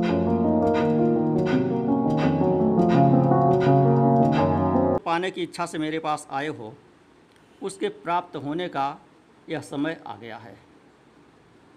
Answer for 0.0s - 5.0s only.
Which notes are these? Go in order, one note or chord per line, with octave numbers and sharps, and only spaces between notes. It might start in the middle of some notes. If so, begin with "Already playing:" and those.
Already playing: F3 A3
F#2
A#3
D#4
A#3
D#3
F4
D#3
F#3
C3
A#3
C#4
D#3
F2
F#3
A3
F3
C#3
C4
F#4
F#3
C#3
A#3
C#4
D#3
F#2
F#3
C4